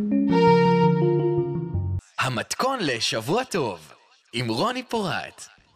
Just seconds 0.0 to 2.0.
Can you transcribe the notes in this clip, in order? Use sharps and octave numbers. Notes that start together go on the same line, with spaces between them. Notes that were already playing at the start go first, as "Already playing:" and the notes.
Already playing: G#3
C#4
F3 A#4
C#3
F3
D3
F4
F4
C#3
E3
F#2